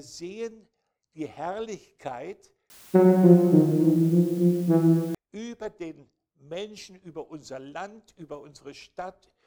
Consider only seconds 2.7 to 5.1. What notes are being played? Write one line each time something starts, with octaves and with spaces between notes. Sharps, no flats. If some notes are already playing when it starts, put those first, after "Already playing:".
F#3
F3
D#3
E3
F3
F3
E3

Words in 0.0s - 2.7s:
sehen die Herrlichkeit